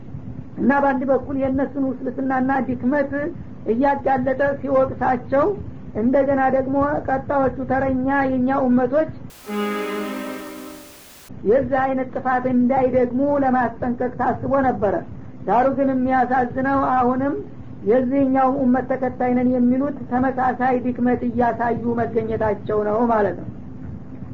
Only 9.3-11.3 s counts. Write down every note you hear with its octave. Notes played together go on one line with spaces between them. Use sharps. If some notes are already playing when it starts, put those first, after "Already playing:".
G3 G#3 C4 D#4 G#4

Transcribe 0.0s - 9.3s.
እና በአንድ በኩል የእነሱን ውስልስናና ድክመት እያጋለጠ ሲወቅሳቸው እንደገና ደግሞ ቀጣዮቹ ተረኛ የእኛ ኡመቶች